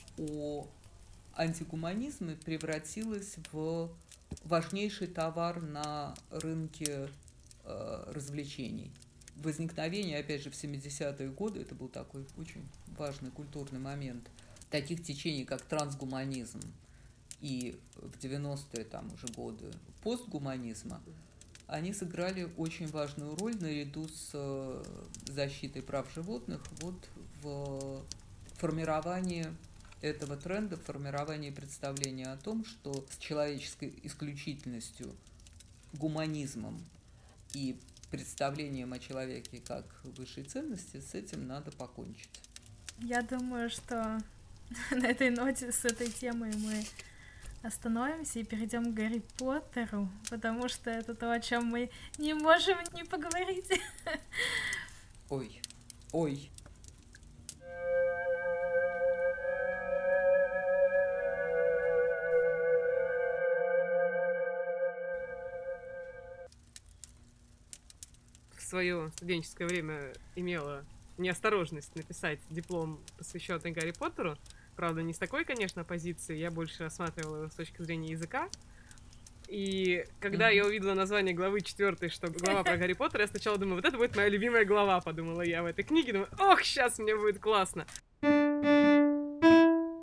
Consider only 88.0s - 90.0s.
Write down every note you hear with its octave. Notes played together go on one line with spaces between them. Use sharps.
D4
D4
E4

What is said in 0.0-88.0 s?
о антигуманизме превратилось в важнейший товар на рынке развлечений. Возникновение, опять же, в 70-е годы, это был такой очень важный культурный момент, таких течений, как трансгуманизм и в 90-е там уже годы постгуманизма, они сыграли очень важную роль наряду с э, защитой прав животных вот в формировании этого тренда, в формировании представления о том, что с человеческой исключительностью, гуманизмом и представлением о человеке как высшей ценности, с этим надо покончить. Я думаю, что на этой ноте с этой темой мы остановимся и перейдем к Гарри Поттеру, потому что это то, о чем мы не можем не поговорить. Ой, ой. Свое студенческое время имела неосторожность написать диплом, посвященный Гарри Поттеру. Правда, не с такой, конечно, позиции. Я больше рассматривала его с точки зрения языка. И когда Мгм. я увидела название главы четвертой, что глава про Гарри Поттера, я сначала думаю, вот это будет моя любимая глава, подумала я в этой книге. Думаю, ох, сейчас мне будет классно.